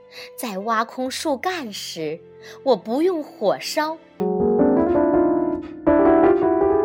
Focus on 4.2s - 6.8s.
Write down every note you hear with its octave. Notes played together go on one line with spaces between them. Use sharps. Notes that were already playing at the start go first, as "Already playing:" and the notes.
Already playing: F#3 G#3
G#3 A#3
C4 D4
D4 E4
F4
D4 E4
D#4 F4
D4 E4
G4
E4 F#4
F4 G4
E4 F#4
G4
G#4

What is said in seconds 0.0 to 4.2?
在挖空树干时，我不用火烧，